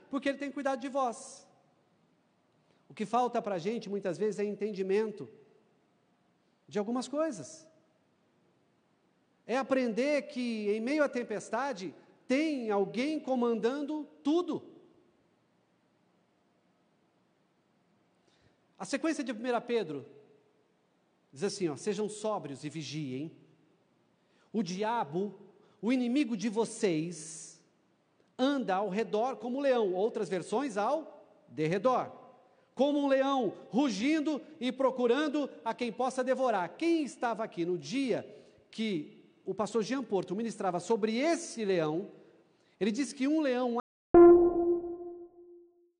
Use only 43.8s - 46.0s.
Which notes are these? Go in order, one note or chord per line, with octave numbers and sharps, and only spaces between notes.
F4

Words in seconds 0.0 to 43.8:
porque ele tem cuidado de vós. O que falta para a gente muitas vezes é entendimento de algumas coisas. É aprender que em meio à tempestade tem alguém comandando tudo. A sequência de 1 Pedro diz assim: ó, sejam sóbrios e vigiem. O diabo, o inimigo de vocês, anda ao redor como um leão, outras versões ao derredor. Como um leão rugindo e procurando a quem possa devorar. Quem estava aqui no dia que o pastor Jean Porto ministrava sobre esse leão, ele disse que um leão